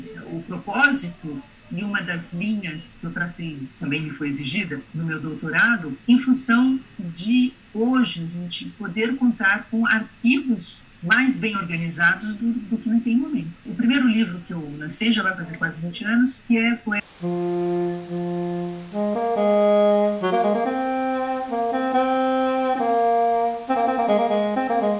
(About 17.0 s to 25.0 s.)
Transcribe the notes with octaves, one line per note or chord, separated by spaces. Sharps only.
F3
F3
G#3
A#3
G#3
F#3
A#3
G#3
A#3
C4
A#3
C4
C4
C4
A#3
C4
A#3
C4
A#3
G#3
A#3
G#3
C4
A#3
G#3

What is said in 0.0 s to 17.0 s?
o propósito e uma das linhas que eu tracei também me foi exigida no meu doutorado, em função de hoje a gente poder contar com arquivos mais bem organizados do, do, que naquele momento. O primeiro livro que eu lancei já vai fazer quase 20 anos, que é, foi